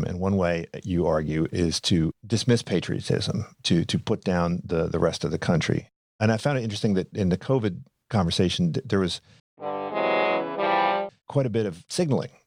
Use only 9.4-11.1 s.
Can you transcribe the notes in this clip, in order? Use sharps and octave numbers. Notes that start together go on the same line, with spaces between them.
G2 D3
E2 C3 E3 F#3 G#3
E2 C#3 E3
E2 C#3 E3 F3 G3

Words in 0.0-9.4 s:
And one way you argue is to dismiss patriotism, to to put down the the rest of the country. And I found it interesting that in the COVID conversation there was